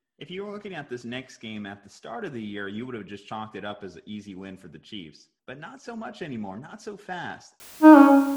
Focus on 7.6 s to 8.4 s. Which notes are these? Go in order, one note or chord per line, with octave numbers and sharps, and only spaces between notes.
D#4
C#4